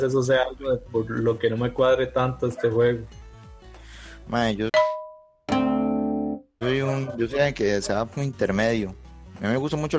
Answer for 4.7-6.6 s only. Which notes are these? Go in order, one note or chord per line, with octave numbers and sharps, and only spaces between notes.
D#5 B5
D2 C4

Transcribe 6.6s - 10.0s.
soy un, yo soy alguien que se va por intermedio. A mí me gustan mucho